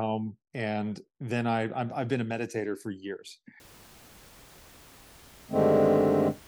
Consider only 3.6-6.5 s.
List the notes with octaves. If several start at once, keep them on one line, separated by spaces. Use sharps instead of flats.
G2 D3 D#3 G#3 A3 C4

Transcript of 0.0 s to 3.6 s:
home, and then I i have been a meditator for years.